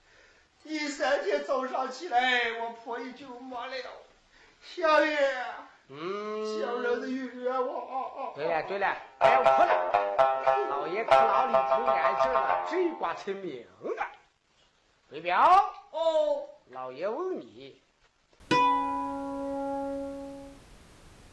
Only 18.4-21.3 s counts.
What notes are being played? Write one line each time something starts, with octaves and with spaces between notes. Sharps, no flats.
C#4 B4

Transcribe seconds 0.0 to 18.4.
第三天早上起来，我婆姨就没了。小爷，嗯，小人的冤枉。对了对了，不要哭了，老爷看牢里头安静了，这一卦才明了。北表，哦，老爷问你。